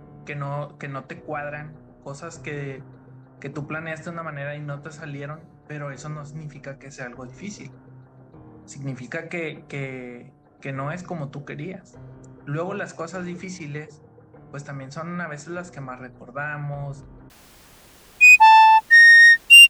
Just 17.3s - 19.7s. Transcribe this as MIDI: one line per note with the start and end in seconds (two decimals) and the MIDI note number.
18.21 18.35 99
18.40 18.78 81
18.91 19.33 94
19.51 19.64 101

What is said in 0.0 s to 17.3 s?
que, no, que no te cuadran, cosas que, que tú planeaste de una manera y no te salieron, pero eso no significa que sea algo difícil. Significa que, que, que no es como tú querías. Luego las cosas difíciles, pues también son a veces las que más recordamos,